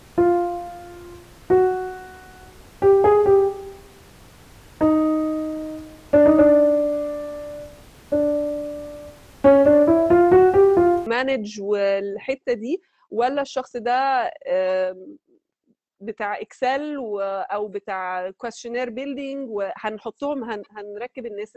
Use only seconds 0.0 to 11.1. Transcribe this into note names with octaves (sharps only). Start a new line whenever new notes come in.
F4
F#4
G4
G#4
G4
D#4
D4
D#4
D4
D4
C#4
D4
E4
F4
F#4
G4
F4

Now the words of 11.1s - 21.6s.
manage والحتة دي. ولا الشخص ده بتاع Excel و... أو بتاع questionnaire building وهنحطهم هن... هنركب الناس